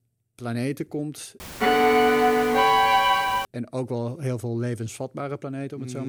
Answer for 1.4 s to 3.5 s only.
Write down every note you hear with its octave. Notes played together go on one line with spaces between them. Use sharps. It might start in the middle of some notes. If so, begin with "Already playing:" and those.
D3 B3 F#5
C#5 G5 B5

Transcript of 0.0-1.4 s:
planeten komt.